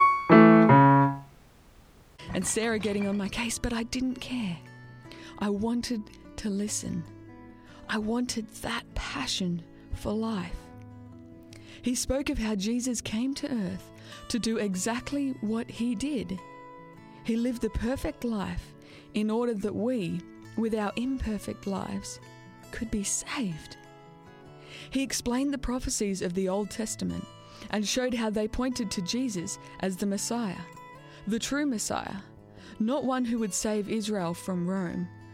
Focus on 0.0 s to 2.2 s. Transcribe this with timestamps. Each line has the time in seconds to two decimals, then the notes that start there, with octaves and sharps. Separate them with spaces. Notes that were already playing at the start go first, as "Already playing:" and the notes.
Already playing: C#6
0.29 E3 A3
0.69 C#3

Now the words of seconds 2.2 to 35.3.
and Sarah getting on my case, but I didn't care. I wanted to listen. I wanted that passion for life. He spoke of how Jesus came to earth to do exactly what he did. He lived the perfect life in order that we, with our imperfect lives, could be saved. He explained the prophecies of the Old Testament and showed how they pointed to Jesus as the Messiah, the true Messiah, not one who would save Israel from Rome,